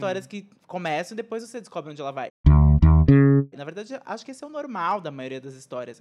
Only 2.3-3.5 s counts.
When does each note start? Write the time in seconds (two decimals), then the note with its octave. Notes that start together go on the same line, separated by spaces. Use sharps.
2.46 D2
2.82 D#2
3.08 C#3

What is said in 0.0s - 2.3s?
histórias que começam e depois você descobre onde ela vai.